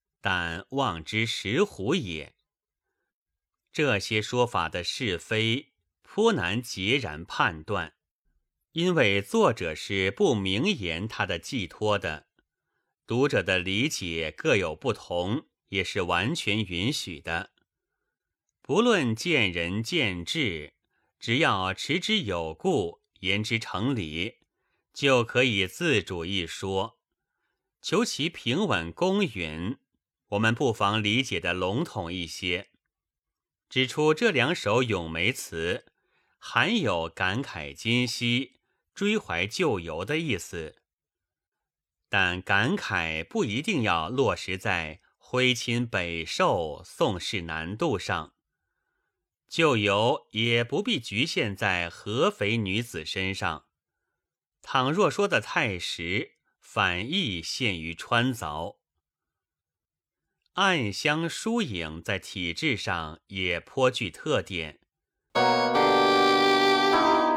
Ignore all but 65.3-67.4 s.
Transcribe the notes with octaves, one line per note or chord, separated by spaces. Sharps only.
B2 A#3 C#5 F#5
D3 G4
D#4 E4 G5